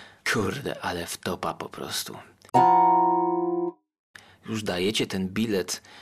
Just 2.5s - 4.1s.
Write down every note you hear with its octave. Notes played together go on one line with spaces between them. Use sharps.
F3 E4 F4 F#5 A#5